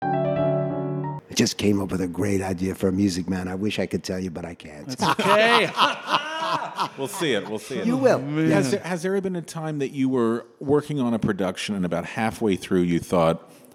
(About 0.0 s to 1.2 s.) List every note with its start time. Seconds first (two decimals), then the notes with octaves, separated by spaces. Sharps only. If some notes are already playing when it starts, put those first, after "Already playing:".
0.02 D3 F#3 C#4 G5
0.13 E5
0.25 D5
0.36 D3 F#3 C#4 E5
0.70 D3 F#3 C#4
1.04 A#5